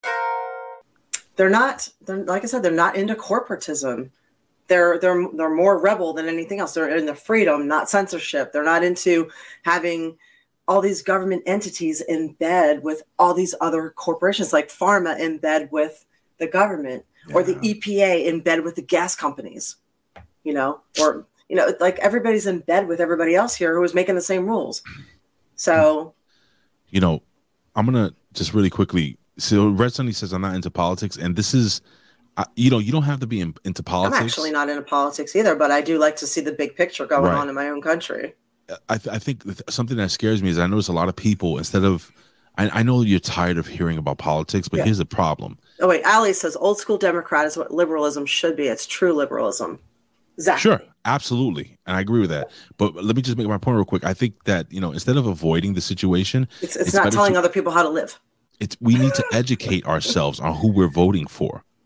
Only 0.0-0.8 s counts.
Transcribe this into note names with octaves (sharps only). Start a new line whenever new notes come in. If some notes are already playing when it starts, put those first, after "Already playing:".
A#4 C5 F5 F#5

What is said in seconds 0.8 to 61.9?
they're not. They're like I said, they're not into corporatism. They're they're they're more rebel than anything else. They're into freedom, not censorship. They're not into having all these government entities in bed with all these other corporations, like pharma in bed with the government, or the EPA in bed with the gas companies. You know, or you know, like everybody's in bed with everybody else here who is making the same rules. So you know, I'm gonna just really quickly. So Red Sunny says I'm not into politics, and this is, uh, you know, you don't have to be in, into politics. I'm actually not into politics either, but I do like to see the big picture going Right. on in my own country. I, th- I think th- something that scares me is I notice a lot of people instead of. I, I know you're tired of hearing about politics, but Yeah. here's the problem. Oh wait, Ali says old school Democrat is what liberalism should be. It's true liberalism. Exactly. Sure, absolutely, and I agree with that. But let me just make my point real quick. I think that you know instead of avoiding the situation, It's, it's, It's not telling to- other people how to live. it's we need to educate ourselves on who we're voting for.